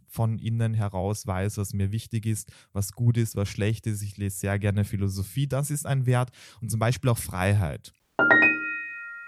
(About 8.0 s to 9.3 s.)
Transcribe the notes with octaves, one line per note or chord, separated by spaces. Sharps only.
F6
A#6
D#7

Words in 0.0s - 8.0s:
von innen heraus weiß, was mir wichtig ist, was gut ist, was schlecht ist. Ich lese sehr gerne Philosophie, das ist ein Wert und zum Beispiel auch Freiheit.